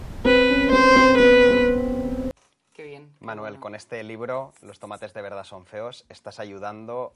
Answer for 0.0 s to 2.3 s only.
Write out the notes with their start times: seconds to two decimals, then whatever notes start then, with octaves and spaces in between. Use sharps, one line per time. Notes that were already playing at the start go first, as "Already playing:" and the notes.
0.25 C4 B4
0.49 C#4
0.72 C4 C5
0.96 C4
1.18 B3 B4
1.50 B3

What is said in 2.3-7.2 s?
Qué bien. Manuel, con este libro, Los tomates de verdad son feos, estás ayudando